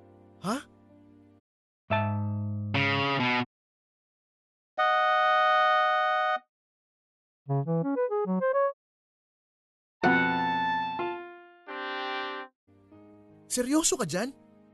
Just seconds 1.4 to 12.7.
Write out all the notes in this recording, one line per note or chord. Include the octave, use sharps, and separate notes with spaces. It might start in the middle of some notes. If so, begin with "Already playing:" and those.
G#2 E5 A5
C#3
B2
D#5 F#5
C#3
E3
C#4
B4
G#4
F#3
C5
C#5
F2 B2 B3 F#5 A5
F4
C4 D4 G4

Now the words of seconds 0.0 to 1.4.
Ha?